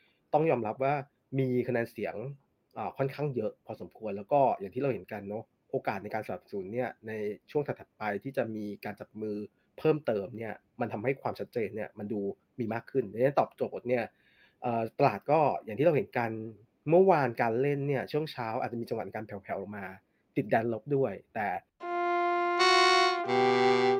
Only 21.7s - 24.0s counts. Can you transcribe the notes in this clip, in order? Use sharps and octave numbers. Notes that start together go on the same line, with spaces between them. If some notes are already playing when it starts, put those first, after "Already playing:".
F4
F#4
B2 G4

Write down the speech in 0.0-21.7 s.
ต้องยอมรับว่ามีคะแนนเสียงค่อนข้างเยอะพอสมควรแล้วก็อย่างที่เราเห็นกันเนาะโอกาสในการสนับสนุนเนี่ยในช่วงถัดไปที่จะมีการจับมือเพิ่มเติมเนี่ยมันทำให้ความชัดเจนเนี่ยมันดูมีมากขึ้นดังนั้นตอบโจทย์เนี่ยตลาดก็อย่างที่เราเห็นกันเมื่อวานการเล่นเนี่ยช่วงเช้าอาจจะมีจังหวะการแผ่วๆลงมาติดดันลบด้วย แต่